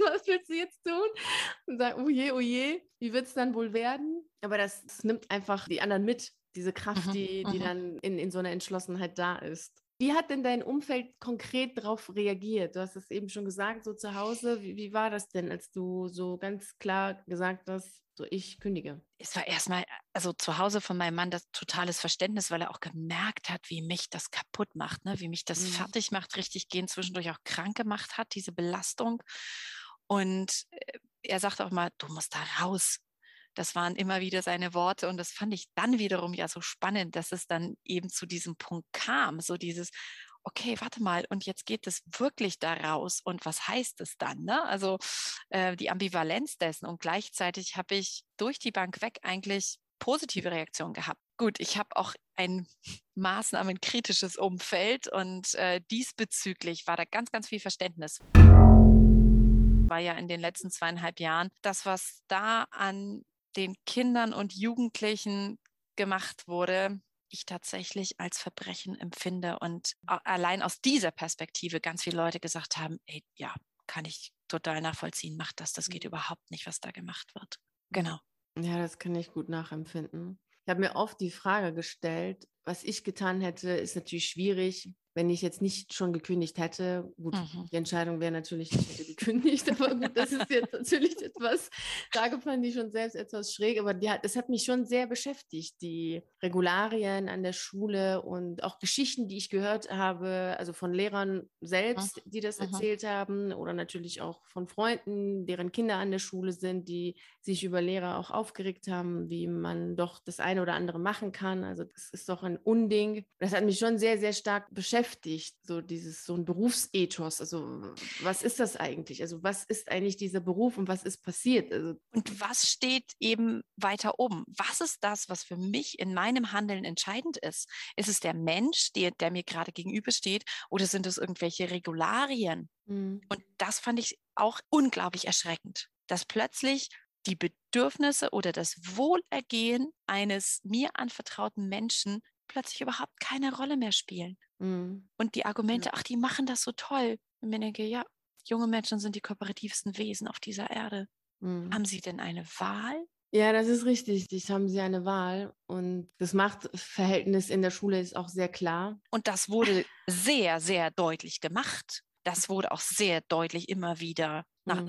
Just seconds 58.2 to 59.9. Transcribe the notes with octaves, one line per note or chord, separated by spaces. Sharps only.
F1 A#1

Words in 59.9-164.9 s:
War ja in den letzten zweieinhalb Jahren das, was da an den Kindern und Jugendlichen gemacht wurde, ich tatsächlich als Verbrechen empfinde und allein aus dieser Perspektive ganz viele Leute gesagt haben, ey, ja, kann ich total nachvollziehen, macht das, das geht mhm. überhaupt nicht, was da gemacht wird. Genau. Ja, das kann ich gut nachempfinden. Ich habe mir oft die Frage gestellt, was ich getan hätte, ist natürlich schwierig wenn ich jetzt nicht schon gekündigt hätte, gut, mhm. die Entscheidung wäre natürlich, ich hätte gekündigt, aber gut, das ist jetzt natürlich etwas, Frage fand ich schon selbst etwas schräg, aber die hat, das hat mich schon sehr beschäftigt, die Regularien an der Schule und auch Geschichten, die ich gehört habe, also von Lehrern selbst, mhm. die das mhm. erzählt haben oder natürlich auch von Freunden, deren Kinder an der Schule sind, die sich über Lehrer auch aufgeregt haben, wie man doch das eine oder andere machen kann. Also das ist doch ein Unding. Das hat mich schon sehr, sehr stark beschäftigt beschäftigt, so dieses, so ein Berufsethos. Also, was ist das eigentlich? Also, was ist eigentlich dieser Beruf und was ist passiert? Also, und was steht eben weiter oben? Was ist das, was für mich in meinem Handeln entscheidend ist? Ist es der Mensch, der, der mir gerade gegenübersteht, oder sind es irgendwelche Regularien? Mhm. Und das fand ich auch unglaublich erschreckend, dass plötzlich die Bedürfnisse oder das Wohlergehen eines mir anvertrauten Menschen plötzlich überhaupt keine Rolle mehr spielen. Mhm. Und die Argumente, ja. ach, die machen das so toll. Und mir denke, ja, junge Menschen sind die kooperativsten Wesen auf dieser Erde. Mhm. Haben sie denn eine Wahl? Ja, das ist richtig. Ich haben sie eine Wahl und das Machtverhältnis in der Schule ist auch sehr klar. Und das wurde sehr, sehr deutlich gemacht. Das wurde auch sehr deutlich immer wieder nach, mhm.